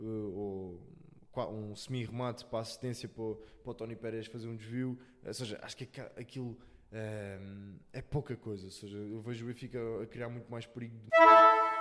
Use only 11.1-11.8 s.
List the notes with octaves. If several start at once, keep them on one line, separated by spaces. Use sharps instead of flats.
E5
E4
A4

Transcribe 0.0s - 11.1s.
ou um semi-remate para a assistência para para o Tony Pérez fazer um desvio. Ou seja, acho que aquilo é pouca coisa, ou seja, eu vejo o Benfica a criar muito mais perigo de